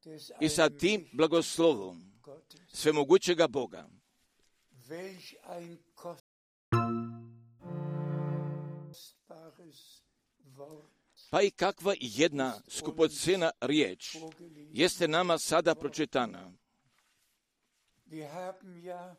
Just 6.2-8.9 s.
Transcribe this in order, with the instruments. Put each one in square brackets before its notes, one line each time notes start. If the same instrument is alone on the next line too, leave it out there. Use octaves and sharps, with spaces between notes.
[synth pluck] A#2 F4 E6
[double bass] D3 F3